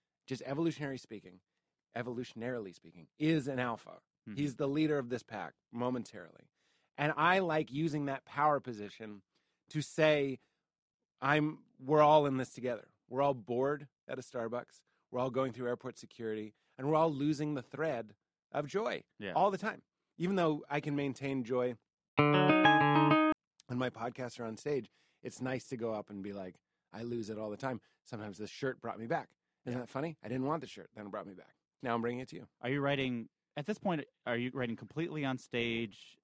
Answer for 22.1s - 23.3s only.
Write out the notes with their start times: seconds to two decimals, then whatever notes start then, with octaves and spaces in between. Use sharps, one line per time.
22.19 D3
22.34 F#3
22.49 D#4
22.64 D3 G#5
22.81 D3
22.96 D#4
23.11 D#4